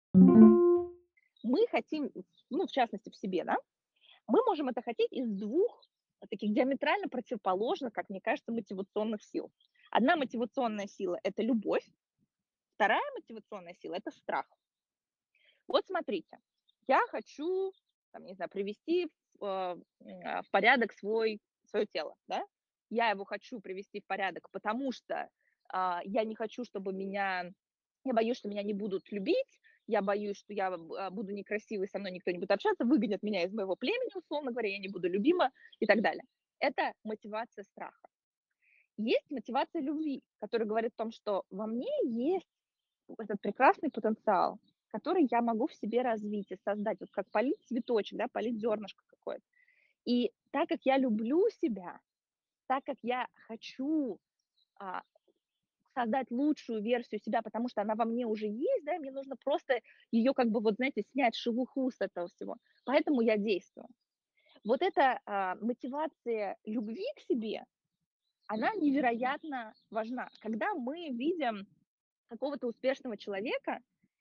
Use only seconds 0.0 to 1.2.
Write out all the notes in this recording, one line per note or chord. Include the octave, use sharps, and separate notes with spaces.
F#3
C4
F4
A3
F4